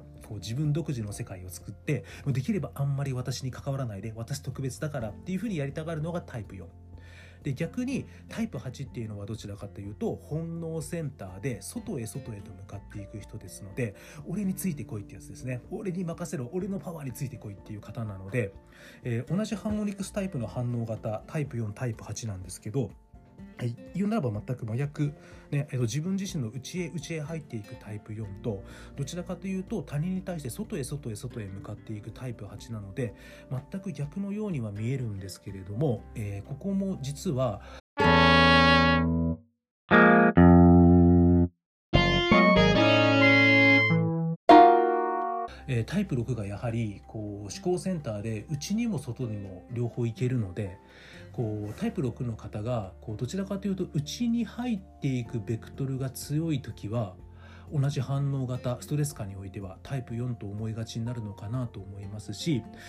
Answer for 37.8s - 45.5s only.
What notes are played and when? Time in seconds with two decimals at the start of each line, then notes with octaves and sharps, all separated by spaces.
38.00 E2 C#4 A4
39.91 F3 G#3 A#3
40.37 F2
41.94 F#1 F3 F4
42.31 F#3 G#3 A3 B3 D#5 C#6
42.56 G#1 G#4 A#4
42.75 A2 C#4 D#4 E4 D5
43.21 C6
43.90 E3
44.49 A#3 D#4 F4 F#4 F5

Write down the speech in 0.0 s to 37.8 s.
こう自分独自の世界を作ってできればあんまり私に関わらないで私特別だからっていうふうにやりたがるのがタイプ4。で逆にタイプ8っていうのはどちらかというと本能センターで外へ外へと向かっていく人ですので 俺についてこいってやつですね。俺に任せろ。俺のパワーについてこいっていう方なので、えー、同じハーモニクスタイプの反応型タイプ4タイプ8なんですけど はい、言うならば全く真逆、ねえっと、自分自身の内へ内へ入っていくタイプ4と どちらかというと他人に対して外へ外へ外へ向かっていくタイプ8なので 全く逆のようには見えるんですけれども、えー、ここも実は、